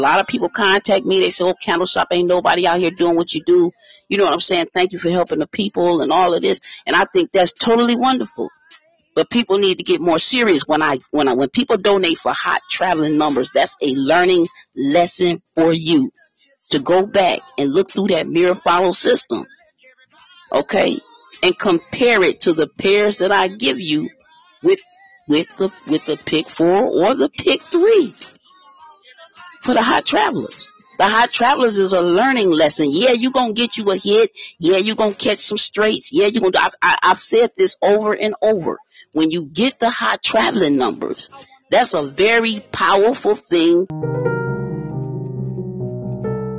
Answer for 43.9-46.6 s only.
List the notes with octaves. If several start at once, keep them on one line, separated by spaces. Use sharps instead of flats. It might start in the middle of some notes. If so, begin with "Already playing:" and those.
Already playing: D#3
C3 A#4
B4
F#3 A#4
C#2
D#3
C3
F#3
C2
F#3
B2
C2
C2 A4